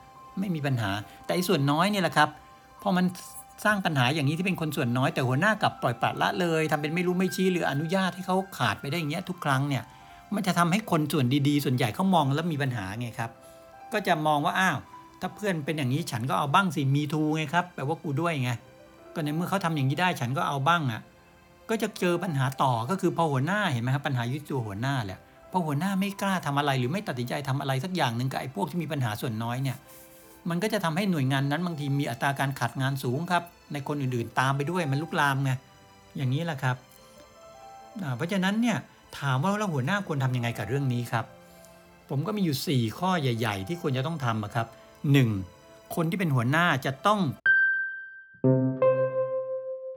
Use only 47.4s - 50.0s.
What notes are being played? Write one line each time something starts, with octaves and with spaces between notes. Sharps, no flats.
G6
C3
C5